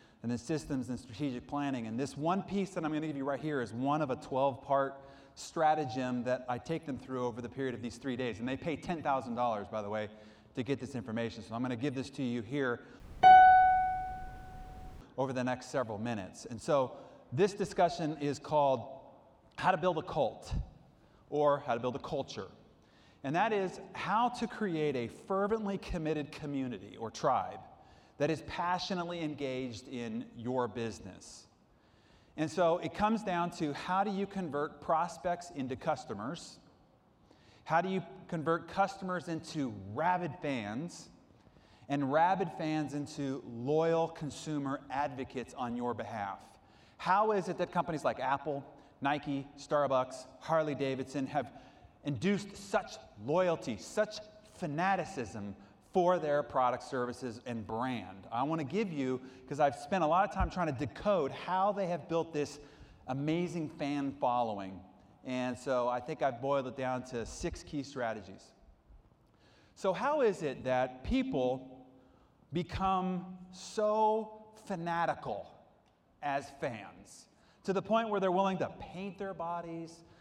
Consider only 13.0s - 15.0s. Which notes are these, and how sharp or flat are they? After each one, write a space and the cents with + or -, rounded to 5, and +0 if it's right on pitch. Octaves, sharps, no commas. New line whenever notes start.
F#5 +15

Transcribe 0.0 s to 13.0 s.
and then systems and strategic planning. And this one piece that I'm going to give you right here is one of a 12 part stratagem that I take them through over the period of these three days. And they pay $10,000, by the way, to get this information. So I'm going to give this to you here